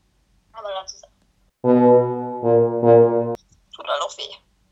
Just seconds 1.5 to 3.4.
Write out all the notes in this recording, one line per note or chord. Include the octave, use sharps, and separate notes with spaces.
B2
A#2
A#2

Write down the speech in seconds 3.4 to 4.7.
tut halt auch weh.